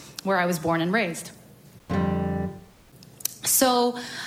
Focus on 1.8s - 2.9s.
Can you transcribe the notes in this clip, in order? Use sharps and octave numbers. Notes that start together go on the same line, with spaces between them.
F2 D3 G3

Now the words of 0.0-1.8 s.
where I was born and raised.